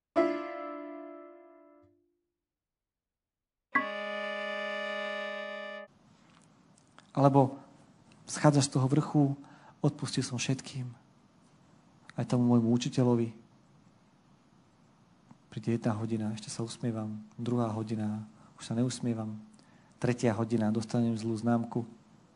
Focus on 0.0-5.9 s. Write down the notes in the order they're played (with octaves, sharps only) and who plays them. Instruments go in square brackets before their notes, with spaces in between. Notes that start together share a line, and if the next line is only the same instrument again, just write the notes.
[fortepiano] D4 E4 F4 E5
[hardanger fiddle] G#3 D5 [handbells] C#6 G#6 B6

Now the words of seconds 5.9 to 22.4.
Alebo schádzaš z toho vrchu, Odpustil som všetkým. Aj tomu môjmu učiteľovi. Príde jedna hodina, ešte sa usmievam. Druhá hodina, už sa neusmievam. Tretia hodina, dostanem zlú známku.